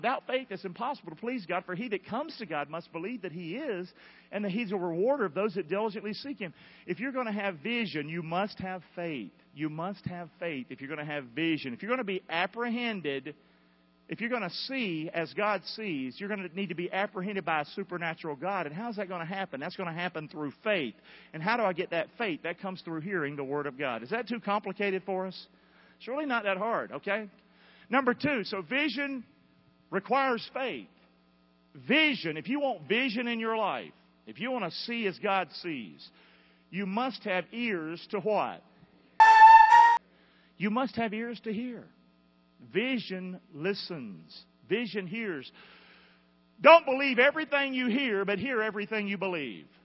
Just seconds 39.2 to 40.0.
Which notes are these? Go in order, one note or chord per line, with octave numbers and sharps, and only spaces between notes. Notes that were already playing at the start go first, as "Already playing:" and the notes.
Already playing: A5
A#5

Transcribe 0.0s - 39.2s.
Without faith, it's impossible to please God, for he that comes to God must believe that He is, and that He's a rewarder of those that diligently seek Him. If you're going to have vision, you must have faith. You must have faith if you're going to have vision. If you're going to be apprehended, if you're going to see as God sees, you're going to need to be apprehended by a supernatural God. And how's that going to happen? That's going to happen through faith. And how do I get that faith? That comes through hearing the Word of God. Is that too complicated for us? It's really not that hard, okay? Number two, so vision requires faith. Vision, if you want vision in your life, if you want to see as God sees, you must have ears to what?